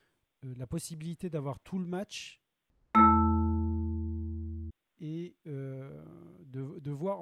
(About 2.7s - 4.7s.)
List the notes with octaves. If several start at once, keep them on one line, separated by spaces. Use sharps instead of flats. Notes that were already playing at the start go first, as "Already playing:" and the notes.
E2 A3 E6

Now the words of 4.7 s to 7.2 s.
et euh, de, de voir.